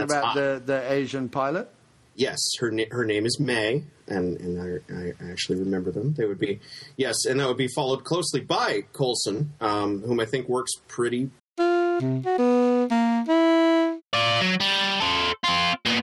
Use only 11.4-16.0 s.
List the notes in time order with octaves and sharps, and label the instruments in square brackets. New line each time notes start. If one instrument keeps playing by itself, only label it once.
[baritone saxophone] F4
C3
F#4
B3
A#3
E4
[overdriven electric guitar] F4 D5
F#3
G3
A4 C5
C4 F4
A#2 B3